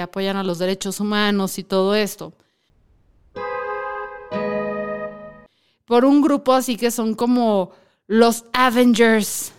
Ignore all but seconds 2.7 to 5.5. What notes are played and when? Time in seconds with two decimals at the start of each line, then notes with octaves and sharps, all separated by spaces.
3.36 G#4 B4 C5
4.31 D#2 G#3 B4 D#5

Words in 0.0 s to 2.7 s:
apoyan a los derechos humanos y todo esto,